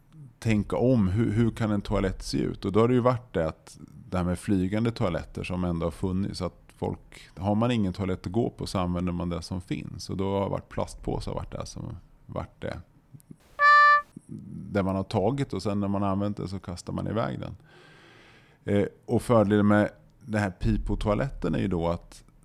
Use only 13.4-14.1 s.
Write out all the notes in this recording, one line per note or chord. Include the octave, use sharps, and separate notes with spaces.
D5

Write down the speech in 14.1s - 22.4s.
Det man har tagit och sen när man har använt det så kastar man iväg den. Eh, och fördelen med den här pipotoaletten är ju då att